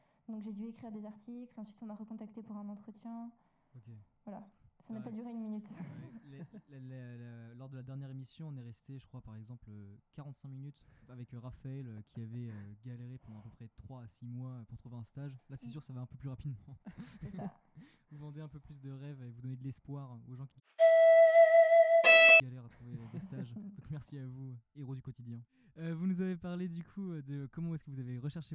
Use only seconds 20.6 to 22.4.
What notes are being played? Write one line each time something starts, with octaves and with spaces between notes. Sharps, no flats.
E5
E5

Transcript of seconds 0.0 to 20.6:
Donc j'ai dû écrire des articles. Ensuite, on m'a recontacté pour un entretien. Ok. Voilà. Ça n'a pas duré une minute. Ouais, les- les- les- les- lors de la dernière émission, on est resté, je crois, par exemple, euh, 45 minutes avec euh, Raphaël euh, qui avait euh, galéré pendant à peu près 3 à 6 mois pour trouver un stage. Là, c'est sûr, ça va un peu plus rapidement. Ça. Vous vendez un peu plus de rêves et vous donnez de l'espoir aux gens qui